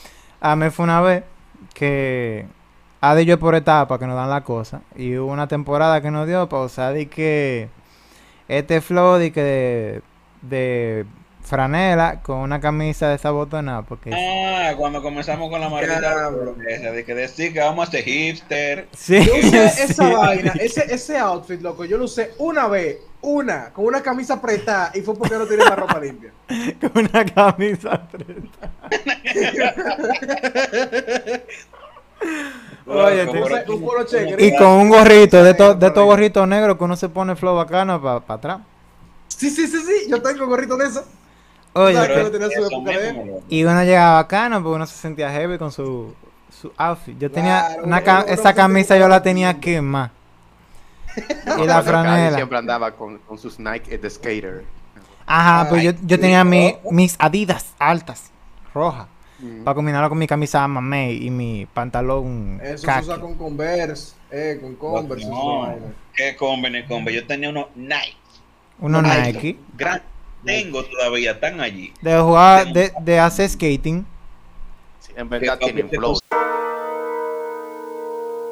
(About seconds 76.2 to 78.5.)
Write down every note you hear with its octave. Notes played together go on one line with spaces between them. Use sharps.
A#3 D#4 A4 B4